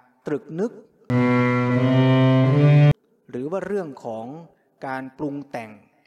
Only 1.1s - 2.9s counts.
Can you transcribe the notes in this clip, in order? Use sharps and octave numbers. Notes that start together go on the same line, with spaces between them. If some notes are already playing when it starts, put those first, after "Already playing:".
Already playing: B2
C3
D3